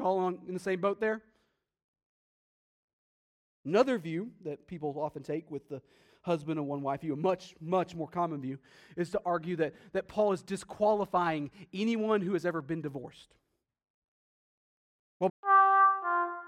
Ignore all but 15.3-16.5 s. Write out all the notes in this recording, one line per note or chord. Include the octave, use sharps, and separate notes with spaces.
G4
F4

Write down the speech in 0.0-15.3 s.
all on, in the same boat there? Another view that people often take with the husband and one wife view, a much, much more common view, is to argue that, that Paul is disqualifying anyone who has ever been divorced. While